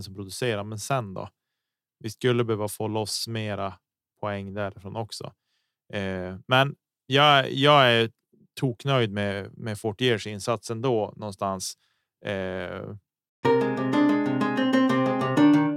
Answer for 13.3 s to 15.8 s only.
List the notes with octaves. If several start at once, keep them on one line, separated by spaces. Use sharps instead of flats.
C3 A#4
G#3
C3
G#3 D4
G#3
C3
G#3
C4
C4
C3 C4
G#3
C3
D#3 D4
D#3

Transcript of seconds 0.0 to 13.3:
som producerar, men sen då? Vi skulle behöva få loss mera poäng därifrån också. Eh, men jag, jag är toknöjd med med Fortiers insats ändå någonstans. Eh,